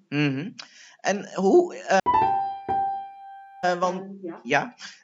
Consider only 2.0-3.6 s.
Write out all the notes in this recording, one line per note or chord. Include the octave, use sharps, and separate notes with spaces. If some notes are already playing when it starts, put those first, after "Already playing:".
B5
A5
G5
G5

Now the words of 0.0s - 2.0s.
Mm -hmm. En hoe,